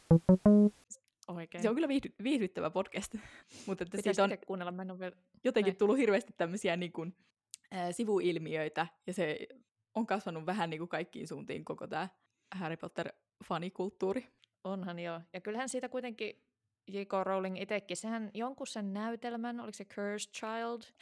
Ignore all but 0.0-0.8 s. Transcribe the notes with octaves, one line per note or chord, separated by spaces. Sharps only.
E3
F#3
G#3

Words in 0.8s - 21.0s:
Oikein. Se on kyllä viihdy- viihdyttävä podcast, mutta että siitä on kuunnella, mä en ole vielä... jotenkin näin. tullut hirveästi tämmöisiä niin kuin, ää, sivuilmiöitä ja se on kasvanut vähän niin kuin kaikkiin suuntiin koko tämä Harry Potter-fanikulttuuri. Onhan joo. Ja kyllähän siitä kuitenkin J.K. Rowling itsekin, sehän jonkun sen näytelmän, oliko se Cursed Child?